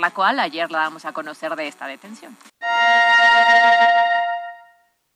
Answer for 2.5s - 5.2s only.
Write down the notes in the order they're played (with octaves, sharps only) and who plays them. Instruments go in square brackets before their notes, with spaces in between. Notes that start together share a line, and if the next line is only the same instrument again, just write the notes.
[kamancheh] F5 A#5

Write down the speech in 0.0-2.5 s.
la cual ayer la damos a conocer de esta detención.